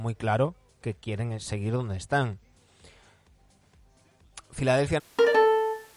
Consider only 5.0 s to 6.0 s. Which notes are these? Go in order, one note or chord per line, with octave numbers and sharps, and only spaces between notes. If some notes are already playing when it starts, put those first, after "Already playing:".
A#4
D5
A4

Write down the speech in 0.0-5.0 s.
muy claro que quieren seguir donde están. Filadelfia